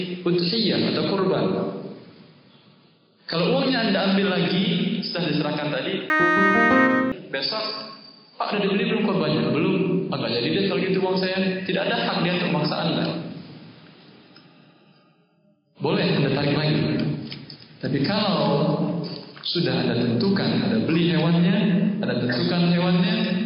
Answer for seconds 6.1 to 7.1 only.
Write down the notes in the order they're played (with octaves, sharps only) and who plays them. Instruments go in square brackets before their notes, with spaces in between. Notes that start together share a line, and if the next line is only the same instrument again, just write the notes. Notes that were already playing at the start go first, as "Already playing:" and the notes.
Already playing: [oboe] D#4
[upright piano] F3
G3
A#3
C4
[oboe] D#4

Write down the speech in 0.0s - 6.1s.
udhiyah atau kurban. Kalau uangnya anda ambil lagi setelah diserahkan tadi